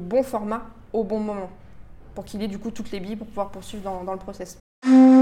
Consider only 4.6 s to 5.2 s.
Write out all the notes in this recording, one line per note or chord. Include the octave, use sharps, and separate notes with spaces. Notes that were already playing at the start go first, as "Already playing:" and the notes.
C4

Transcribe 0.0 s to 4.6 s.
bon format au bon moment. pour qu'il ait du coup toutes les billes pour pouvoir poursuivre dans, le process.